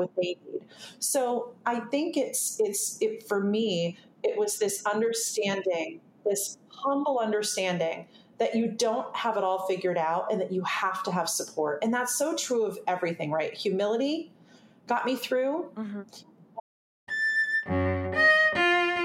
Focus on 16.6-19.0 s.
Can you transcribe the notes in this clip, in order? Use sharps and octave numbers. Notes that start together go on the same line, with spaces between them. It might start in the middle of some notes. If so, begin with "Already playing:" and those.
A6
F#2
D#5
F4